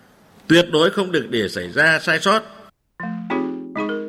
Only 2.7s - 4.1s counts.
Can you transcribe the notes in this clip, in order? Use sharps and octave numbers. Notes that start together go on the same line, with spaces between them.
F3 A3
C4 D#4 F4 G4 G#4 C#5
G#3 D#4 G#4 C#6
A#4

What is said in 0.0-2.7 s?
tuyệt đối không được để xảy ra sai sót,